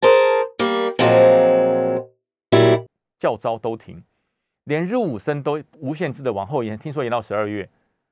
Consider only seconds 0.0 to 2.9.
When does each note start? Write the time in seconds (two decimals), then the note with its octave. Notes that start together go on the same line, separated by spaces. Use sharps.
0.02 G#4 A#4 C5 A5
0.59 G3 A#3 G5
0.99 A#2 F3 F#3 G#3 C4
2.52 A#2 F#3 G3 E4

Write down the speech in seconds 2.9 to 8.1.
教招都停，连入伍生都无限制的往后延？听说延到十二月，